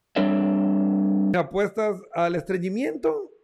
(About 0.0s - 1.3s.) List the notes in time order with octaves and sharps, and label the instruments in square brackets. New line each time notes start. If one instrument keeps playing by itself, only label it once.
[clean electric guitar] G3 C4 D4 A4 C#5 E5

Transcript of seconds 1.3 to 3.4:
apuestas al estreñimiento